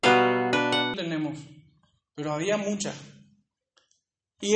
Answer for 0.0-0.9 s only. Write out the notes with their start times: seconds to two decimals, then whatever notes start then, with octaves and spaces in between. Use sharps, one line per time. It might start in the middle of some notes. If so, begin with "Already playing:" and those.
0.03 B2 F#3 G3 B3 F#4 F5
0.53 D4 B4
0.72 F#5